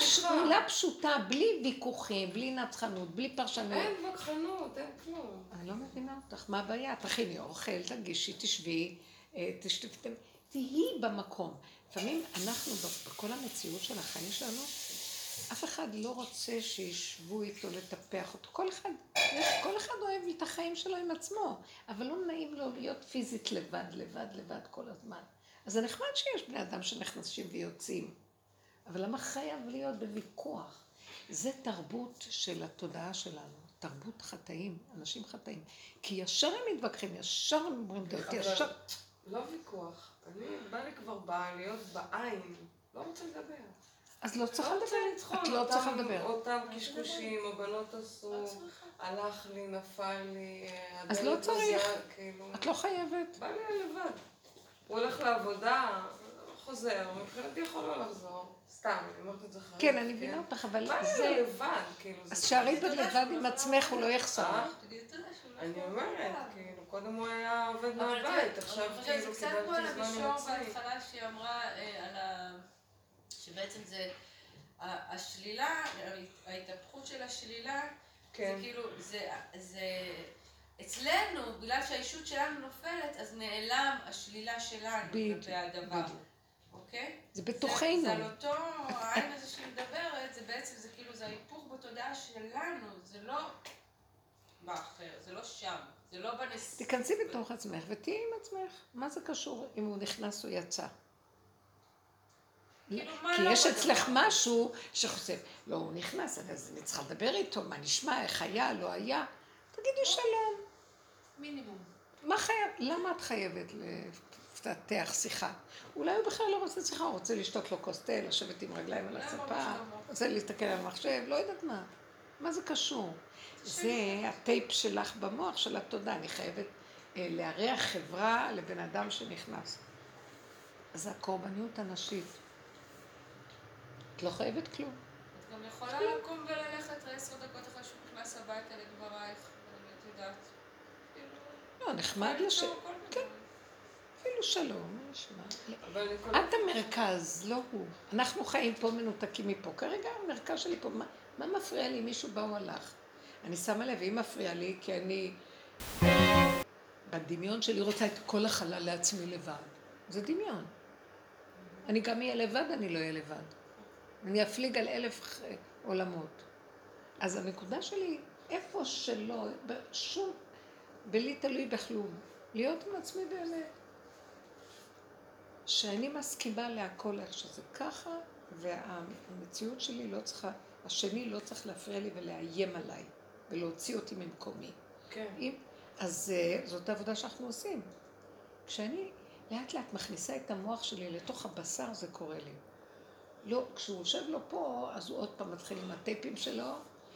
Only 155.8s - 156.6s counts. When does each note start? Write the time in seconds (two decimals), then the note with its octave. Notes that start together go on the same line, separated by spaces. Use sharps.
156.02 F2 F3 C#4 F#4 C5 D#5
156.18 F#2 F#3
156.34 F2 F3